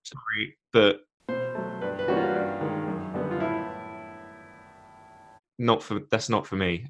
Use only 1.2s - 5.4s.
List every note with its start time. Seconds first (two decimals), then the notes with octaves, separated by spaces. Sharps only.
1.29 B2 C5
1.55 F#3 A3
1.81 G2 B4
1.99 B4
2.08 E3 G3 A#3 C#4 F#4
2.17 F4
2.34 G2
2.61 D#3 G#3
2.87 F#2
3.14 D3 G3 B3
3.31 F4
3.40 A2 E4